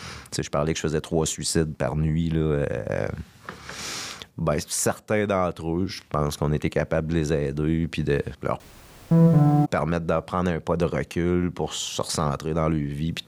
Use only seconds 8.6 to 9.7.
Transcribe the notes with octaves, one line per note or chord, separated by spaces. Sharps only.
E3
D3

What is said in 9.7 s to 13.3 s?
permettre de prendre un pas de recul pour se recentrer dans leur vie puis de